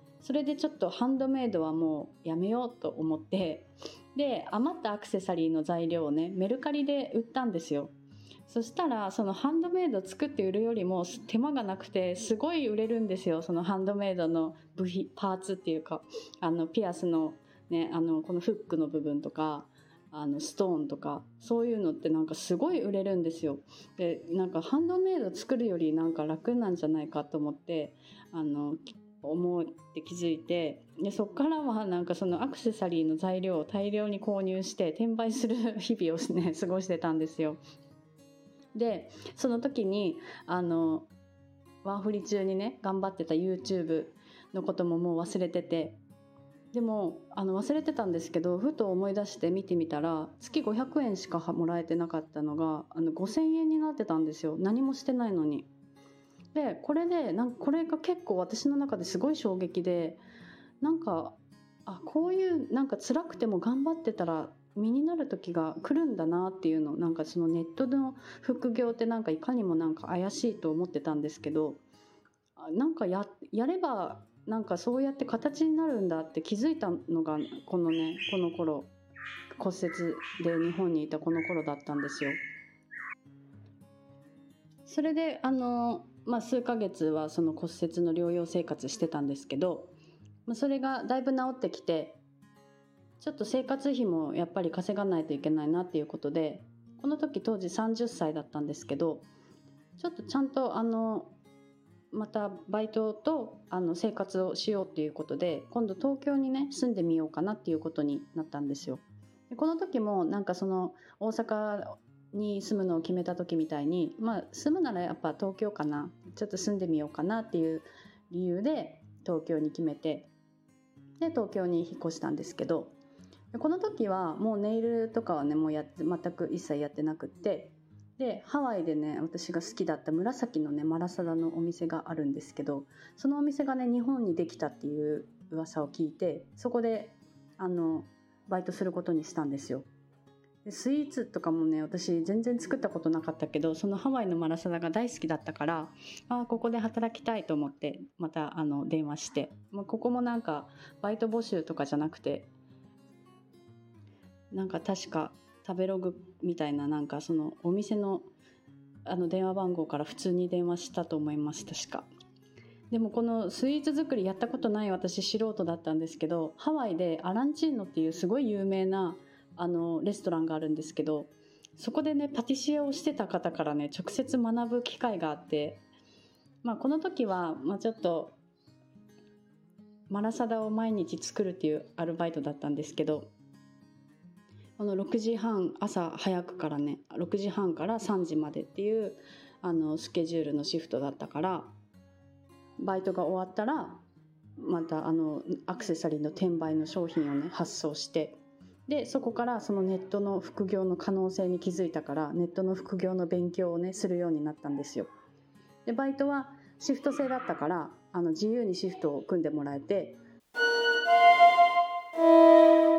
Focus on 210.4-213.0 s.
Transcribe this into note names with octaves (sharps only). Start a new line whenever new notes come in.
A#4 F#6
F5 C6
E4 D#5